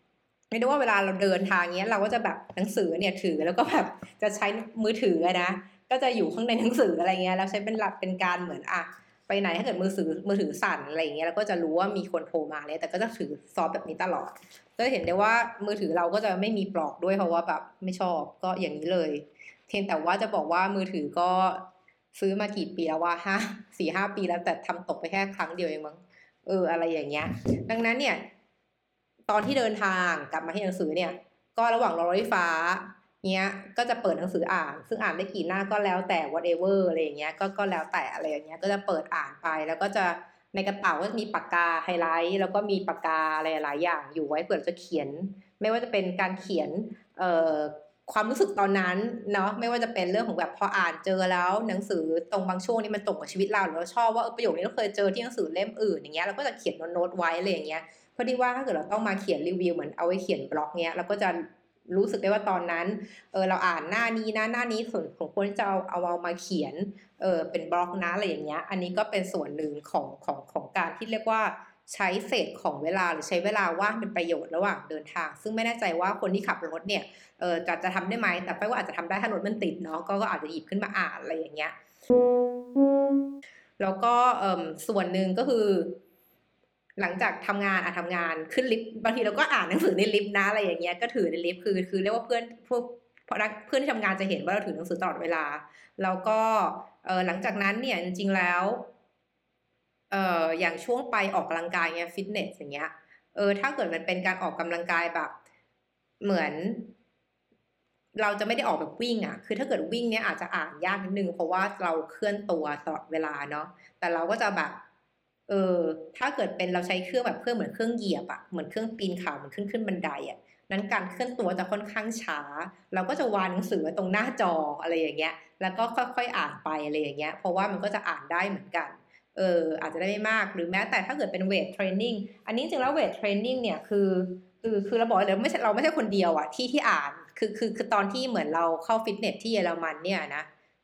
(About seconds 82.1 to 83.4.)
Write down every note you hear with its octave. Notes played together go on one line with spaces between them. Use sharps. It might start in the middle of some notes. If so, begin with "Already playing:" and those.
Already playing: B3
C#4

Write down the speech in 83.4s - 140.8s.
แล้วก็เออส่วนหนึ่งก็คือหลังจากทำงานอะทำงานขึ้นลิฟต์บางทีเราก็อ่านหนังสือในลิฟต์นะอะไรอย่างเงี้ยก็ถือในลิฟต์คือคือเรียกว่าเพื่อนพวกเพราะเพื่อนที่ทำงานจะเห็นว่าเราถือหนังสือตลอดเวลาแล้วก็เออหลังจากนั้นเนี่ยจริงๆแล้วเอออย่างช่วงไปออกกำลังกายเนี่ยฟิตเนสอย่างเงี้ยเออถ้าเกิดมันเป็นการออกกำลังกายแบบเหมือนเราจะไม่ได้ออกแบบวิ่งอะ คือถ้าเกิดวิ่งเนี้ยอาจจะอ่านยากนิดนึงเพราะว่าเราเคลื่อนตัวตลอดเวลาเนาะแต่เราก็จะแบบเออถ้าเกิดเป็นเราใช้เครื่องแบบเครื่องเหมือนเครื่องเหยียบอะเหมือนเครื่องปีนเขาเหมือนขึ้นขึ้นบันไดอะนั้นการเคลื่อนตัวจะค่อนข้างช้าเราก็จะวางหนังสือไว้ตรงหน้าจออะไรอย่างเงี้ย แล้วก็ค่อยๆอ่านไปอะไรอย่างเงี้ย เพราะว่ามันก็จะอ่านได้เหมือนกัน เอออาจจะได้ไม่มาก หรือแม้แต่ถ้าเกิดเป็น weight training อันนี้จริงแล้ว weight training เนี่ยคือ คือคือเราบอกเลยไม่ใช่เราไม่ใช่คนเดียวอะที่ที่อ่าน คือคือคือตอนที่เหมือนเราเข้าฟิตเนสที่เยอรมันเนี่ยนะ